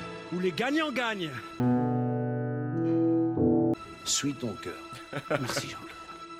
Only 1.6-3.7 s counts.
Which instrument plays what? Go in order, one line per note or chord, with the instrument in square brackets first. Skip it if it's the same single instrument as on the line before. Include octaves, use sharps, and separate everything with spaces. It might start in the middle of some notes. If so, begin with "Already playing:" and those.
Already playing: [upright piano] B2
[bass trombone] D3
E3
[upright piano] B2 E3 [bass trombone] D3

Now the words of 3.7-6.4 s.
Suis ton cœur. Merci Jean.